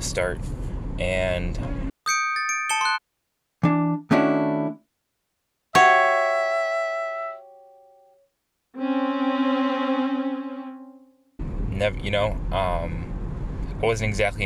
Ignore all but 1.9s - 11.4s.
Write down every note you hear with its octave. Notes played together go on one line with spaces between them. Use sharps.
D#6 G6 C#7 D7
A6
D7
A5 C#7 E7 G7
C6 F#6
E3 D4
D#3 A3 C#4 D4 E4 F#4
F#4 G4 C#5 E5
C4 C#4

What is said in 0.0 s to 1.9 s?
start, and